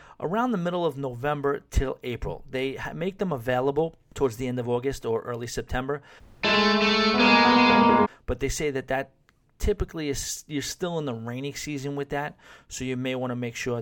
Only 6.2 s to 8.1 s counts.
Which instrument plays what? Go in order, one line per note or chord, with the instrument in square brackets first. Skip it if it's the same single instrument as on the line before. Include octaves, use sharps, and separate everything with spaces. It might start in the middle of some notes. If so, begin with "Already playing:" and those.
[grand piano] G#3 [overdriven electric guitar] A3
[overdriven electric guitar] A3
[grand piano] B3
[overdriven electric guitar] G#3 [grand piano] A#3
[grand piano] B3
A#3
G#3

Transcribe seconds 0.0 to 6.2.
around the middle of November till April. They make them available towards the end of August or early September,